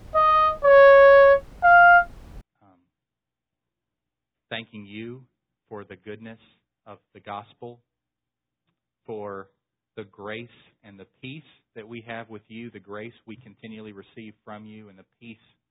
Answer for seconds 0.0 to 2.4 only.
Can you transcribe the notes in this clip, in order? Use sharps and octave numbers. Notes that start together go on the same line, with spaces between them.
D#5
C#5
F5